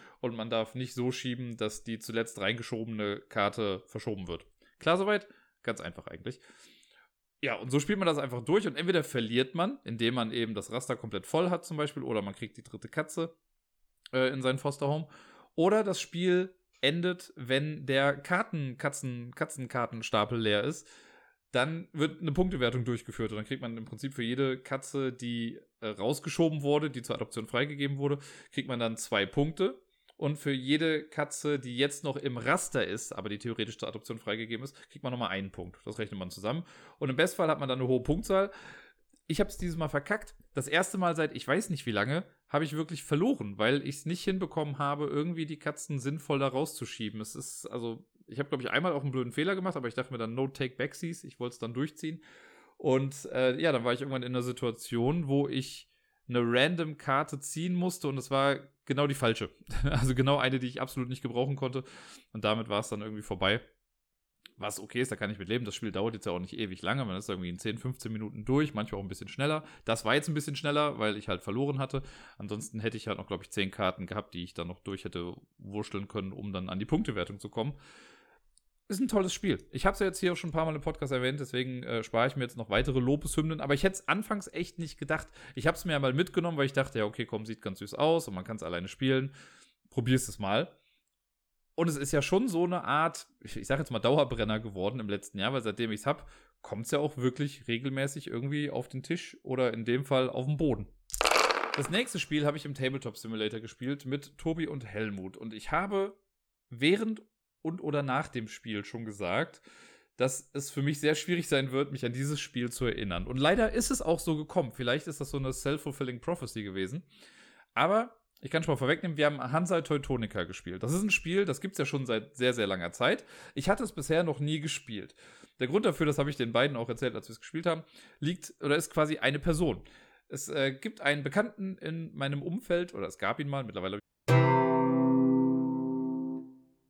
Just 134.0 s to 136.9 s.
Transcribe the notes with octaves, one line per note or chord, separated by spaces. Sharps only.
C3 E3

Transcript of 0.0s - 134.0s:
und man darf nicht so schieben, dass die zuletzt reingeschobene Karte verschoben wird. Klar soweit? Ganz einfach eigentlich. Ja, und so spielt man das einfach durch und entweder verliert man, indem man eben das Raster komplett voll hat zum Beispiel, oder man kriegt die dritte Katze äh, in sein Fosterhome. Oder das Spiel endet, wenn der Karten, Katzen, Katzenkartenstapel leer ist. Dann wird eine Punktewertung durchgeführt und dann kriegt man im Prinzip für jede Katze, die äh, rausgeschoben wurde, die zur Adoption freigegeben wurde, kriegt man dann zwei Punkte. Und für jede Katze, die jetzt noch im Raster ist, aber die theoretisch zur Adoption freigegeben ist, kriegt man nochmal einen Punkt. Das rechnet man zusammen. Und im Bestfall hat man dann eine hohe Punktzahl. Ich habe es dieses Mal verkackt. Das erste Mal seit ich weiß nicht wie lange habe ich wirklich verloren, weil ich es nicht hinbekommen habe, irgendwie die Katzen sinnvoll da rauszuschieben. Es ist, also, ich habe, glaube ich, einmal auch einen blöden Fehler gemacht, aber ich dachte mir dann, no take backsies. Ich wollte es dann durchziehen. Und äh, ja, dann war ich irgendwann in einer Situation, wo ich eine random Karte ziehen musste und es war genau die falsche. Also genau eine, die ich absolut nicht gebrauchen konnte. Und damit war es dann irgendwie vorbei was okay ist, da kann ich mit leben. Das Spiel dauert jetzt ja auch nicht ewig lange. Man ist irgendwie in 10, 15 Minuten durch, manchmal auch ein bisschen schneller. Das war jetzt ein bisschen schneller, weil ich halt verloren hatte. Ansonsten hätte ich halt noch, glaube ich, 10 Karten gehabt, die ich dann noch durch hätte wursteln können, um dann an die Punktewertung zu kommen. ist ein tolles Spiel. Ich habe es ja jetzt hier auch schon ein paar Mal im Podcast erwähnt, deswegen äh, spare ich mir jetzt noch weitere Lobeshymnen. Aber ich hätte es anfangs echt nicht gedacht. Ich habe es mir ja mal mitgenommen, weil ich dachte, ja, okay, komm, sieht ganz süß aus und man kann es alleine spielen. Probier's es mal. Und es ist ja schon so eine Art, ich, ich sage jetzt mal Dauerbrenner geworden im letzten Jahr, weil seitdem ich es habe, kommt es ja auch wirklich regelmäßig irgendwie auf den Tisch oder in dem Fall auf den Boden. Das nächste Spiel habe ich im Tabletop Simulator gespielt mit Tobi und Helmut. Und ich habe während und oder nach dem Spiel schon gesagt, dass es für mich sehr schwierig sein wird, mich an dieses Spiel zu erinnern. Und leider ist es auch so gekommen. Vielleicht ist das so eine self-fulfilling prophecy gewesen. Aber ich kann schon mal vorwegnehmen, wir haben Hansa Teutonica gespielt. Das ist ein Spiel, das gibt's ja schon seit sehr, sehr langer Zeit. Ich hatte es bisher noch nie gespielt. Der Grund dafür, das habe ich den beiden auch erzählt, als wir es gespielt haben, liegt oder ist quasi eine Person. Es äh, gibt einen Bekannten in meinem Umfeld, oder es gab ihn mal, mittlerweile habe